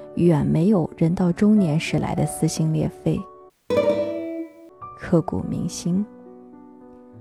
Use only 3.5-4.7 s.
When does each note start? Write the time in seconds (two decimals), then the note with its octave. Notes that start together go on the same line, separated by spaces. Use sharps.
3.70 B4
3.77 D5
3.83 A#4
3.90 E4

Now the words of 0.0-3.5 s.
远没有人到中年时来的撕心裂肺、